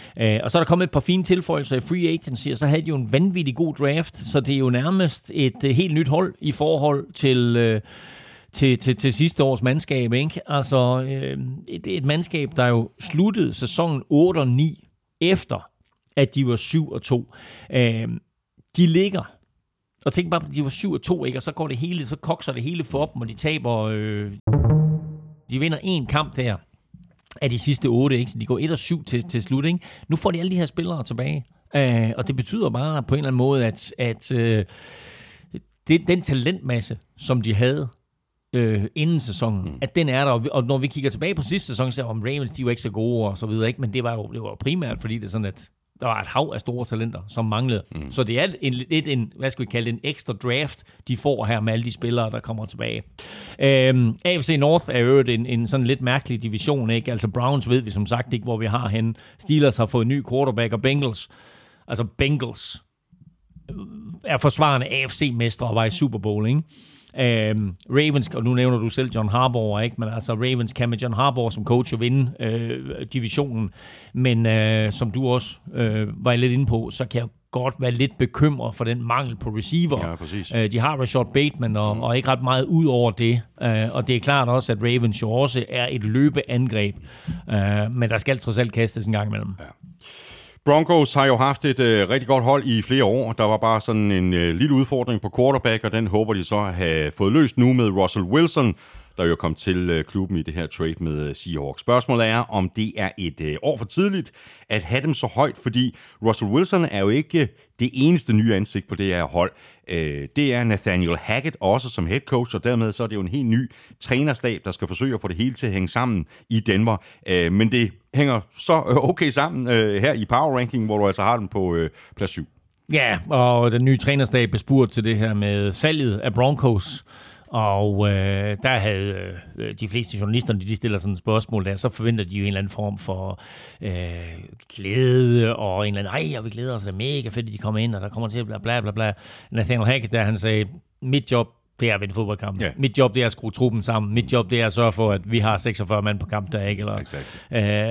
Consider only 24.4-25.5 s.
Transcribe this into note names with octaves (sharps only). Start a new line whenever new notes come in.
A2
D3
E2
A#2
D#3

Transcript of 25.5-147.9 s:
de vinder en kamp der af de sidste 8, ikke? så de går 1 og 7 til, til slut. Ikke? Nu får de alle de her spillere tilbage, øh, og det betyder bare på en eller anden måde, at, at øh, det, den talentmasse, som de havde øh, inden sæsonen, mm. at den er der, og, når vi kigger tilbage på sidste sæson, så om Ravens, de var ikke så gode og så videre, ikke? men det var jo det var primært, fordi det er sådan, at der var et hav af store talenter, som manglede. Mm. Så det er en, lidt en, hvad skal vi kalde det, en ekstra draft, de får her med alle de spillere, der kommer tilbage. Øhm, AFC North er jo en, en sådan lidt mærkelig division, ikke? Altså Browns ved vi som sagt ikke, hvor vi har henne. Steelers har fået en ny quarterback, og Bengals, altså Bengals, er forsvarende AFC-mestre og var i Super Bowl, ikke? Øh, Ravens, og nu nævner du selv John Harbaugh, ikke? men altså Ravens kan med John Harbaugh som coach jo vinde øh, divisionen, men øh, som du også øh, var lidt inde på, så kan jeg godt være lidt bekymret for den mangel på receiver. Ja, præcis. Øh, de har Rashad Bateman, og, mm. og ikke ret meget ud over det. Øh, og det er klart også, at Ravens jo også er et løbeangreb, øh, men der skal trods alt kastes en gang imellem. Ja. Broncos har jo haft et øh, rigtig godt hold i flere år. Der var bare sådan en øh, lille udfordring på quarterback, og den håber de så at have fået løst nu med Russell Wilson, der jo kom til øh, klubben i det her trade med øh, Seahawks. Spørgsmålet er, om det er et øh, år for tidligt at have dem så højt, fordi Russell Wilson er jo ikke øh, det eneste nye ansigt på det her hold. Øh, det er Nathaniel Hackett også som head coach, og dermed så er det jo en helt ny trænerstab, der skal forsøge at få det hele til at hænge sammen i Denver. Øh, men det hænger så øh, okay sammen øh, her i Power Ranking, hvor du altså har den på øh, plads 7. Ja, og den nye trænerstab bespurgt til det her med salget af Broncos. Og øh, der havde øh, de fleste journalister, de stiller sådan et spørgsmål der, så forventer de jo en eller anden form for øh, glæde, og en eller anden, ej, jeg vi glæder os, det er mega fedt, at de kommer ind, og der kommer til at bla bla bla. Nathaniel Hackett, der han sagde, mit job, det er at vinde fodboldkamp. Yeah. Mit job, det er at skrue truppen sammen. Mit job, det er at sørge for, at vi har 46 mand på kamp, der ikke? Eller, exactly.